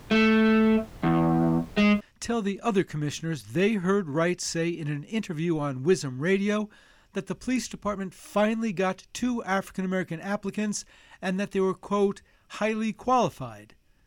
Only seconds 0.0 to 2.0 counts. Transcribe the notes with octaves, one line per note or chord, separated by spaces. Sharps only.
A3
E2
G#3